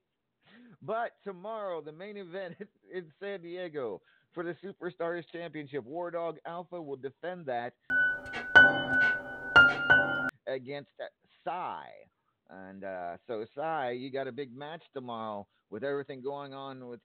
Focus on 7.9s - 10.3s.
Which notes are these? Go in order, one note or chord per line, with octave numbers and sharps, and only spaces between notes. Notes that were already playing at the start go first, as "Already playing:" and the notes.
Already playing: F#6
F#6
F6
F#6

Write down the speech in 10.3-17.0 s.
against Psy. And uh, so, Psy, you got a big match tomorrow with everything going on with